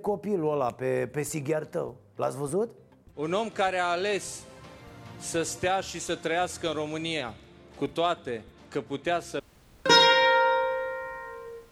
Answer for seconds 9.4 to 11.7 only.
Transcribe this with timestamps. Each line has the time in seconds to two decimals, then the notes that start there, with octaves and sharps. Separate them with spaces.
9.85 A#4 C5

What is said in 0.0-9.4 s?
copilul ăla, pe, pe sighiar tău. L-ați văzut? Un om care a ales să stea și să trăiască în România, cu toate că putea să